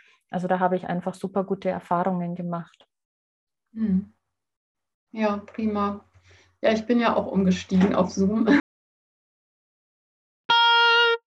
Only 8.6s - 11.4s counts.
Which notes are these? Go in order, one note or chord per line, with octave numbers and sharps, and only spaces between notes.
A#4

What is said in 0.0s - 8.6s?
Also da habe ich einfach super gute Erfahrungen gemacht. Hm. Ja, prima. Ja, ich bin ja auch umgestiegen auf Zoom.